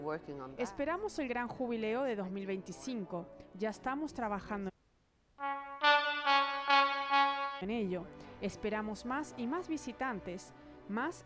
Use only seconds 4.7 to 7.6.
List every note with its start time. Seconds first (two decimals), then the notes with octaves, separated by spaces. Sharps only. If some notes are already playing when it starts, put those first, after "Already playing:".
5.40 C#4
5.83 D4
6.26 C#4
6.69 C#4
7.11 C#4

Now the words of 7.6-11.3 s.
en ello. Esperamos más y más visitantes más